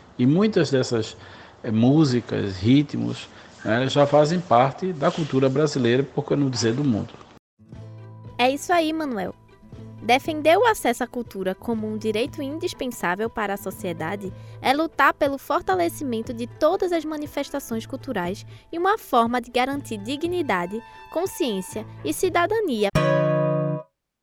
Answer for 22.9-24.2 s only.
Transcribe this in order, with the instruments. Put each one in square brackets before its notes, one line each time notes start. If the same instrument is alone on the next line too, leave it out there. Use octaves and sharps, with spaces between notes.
[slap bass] D3 F3 [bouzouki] B4 C#5 D#5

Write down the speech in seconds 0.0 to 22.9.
e muitas dessas é, músicas, ritmos, né, já fazem parte da cultura brasileira, por que não dizer do mundo. É isso aí, Manuel. Defender o acesso à cultura como um direito indispensável para a sociedade é lutar pelo fortalecimento de todas as manifestações culturais e uma forma de garantir dignidade, consciência e cidadania